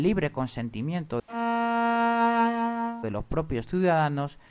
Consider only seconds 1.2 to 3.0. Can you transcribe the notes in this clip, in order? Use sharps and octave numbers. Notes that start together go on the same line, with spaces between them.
A#3